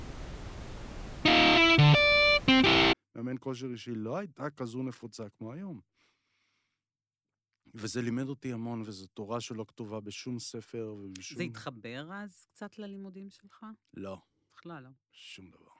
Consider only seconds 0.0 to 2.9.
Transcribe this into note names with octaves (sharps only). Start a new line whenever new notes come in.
D#4 F4
E4
D3
D5
C4
E4 G4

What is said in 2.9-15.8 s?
מאמן כושר אישי לא הייתה כזו נפוצה כמו היום. וזה לימד אותי המון, וזו תורה שלא כתובה בשום ספר ובשום... זה התחבר אז קצת ללימודים שלך? לא, בכלל לא. שום דבר.